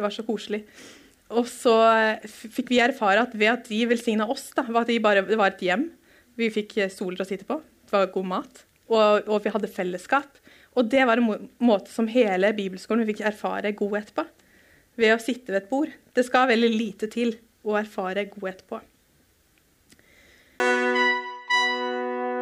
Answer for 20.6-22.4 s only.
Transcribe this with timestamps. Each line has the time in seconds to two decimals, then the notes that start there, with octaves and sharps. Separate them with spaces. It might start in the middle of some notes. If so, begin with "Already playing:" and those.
Already playing: B3 F#4
20.95 B5
21.49 B3 F#4 B5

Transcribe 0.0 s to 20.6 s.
Det var så koselig. Og så fikk vi erfare at ved at de velsigna oss, da, at de bare, det var et hjem vi fikk stoler å sitte på, var god mat, og, og vi hadde fellesskap. Og det var en måte som hele bibelskolen vi fikk erfare godhet på. Ved å sitte ved et bord. Det skal veldig lite til å erfare godhet på.